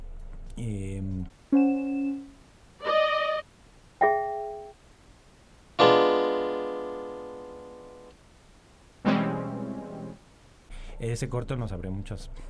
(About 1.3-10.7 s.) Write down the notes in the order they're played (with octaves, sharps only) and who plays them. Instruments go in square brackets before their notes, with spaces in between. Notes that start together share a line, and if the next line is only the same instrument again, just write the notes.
[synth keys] C#4 C5 F#5 E7
[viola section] D5 D#5
[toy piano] G#4 E5 G5
[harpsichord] G#3 B3 D4 F4
[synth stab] B2 E3 G3 G#3 C4 C#4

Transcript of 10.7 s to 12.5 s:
ese corto nos abrió muchas